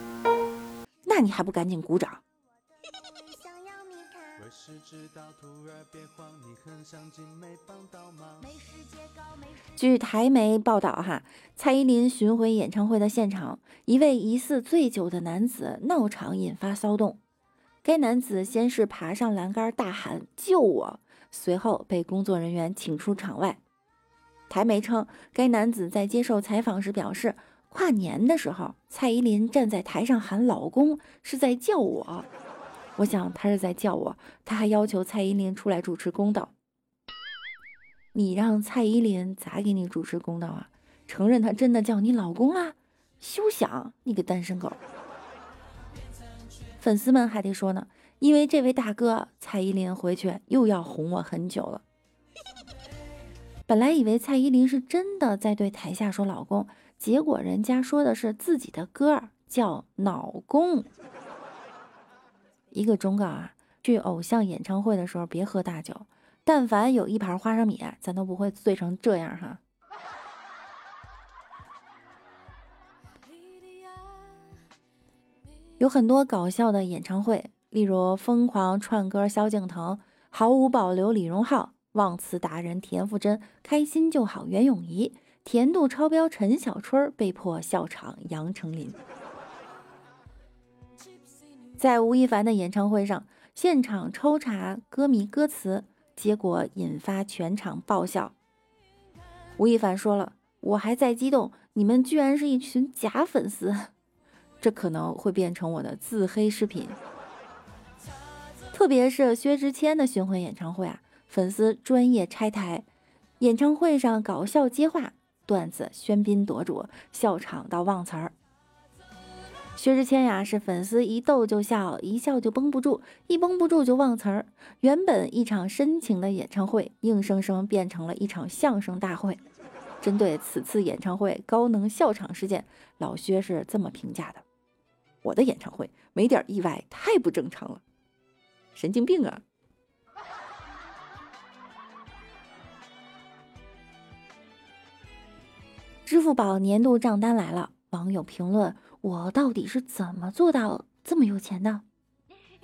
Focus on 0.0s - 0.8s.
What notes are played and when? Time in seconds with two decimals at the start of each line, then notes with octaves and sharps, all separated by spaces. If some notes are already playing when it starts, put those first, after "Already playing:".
Already playing: A#2
0.25 A#4